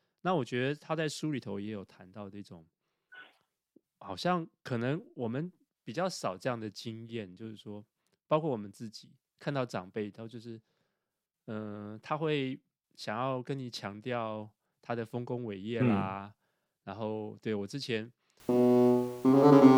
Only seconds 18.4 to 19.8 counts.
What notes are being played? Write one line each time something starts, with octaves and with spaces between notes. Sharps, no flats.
B2
C3
C#3
D3
C#3
C3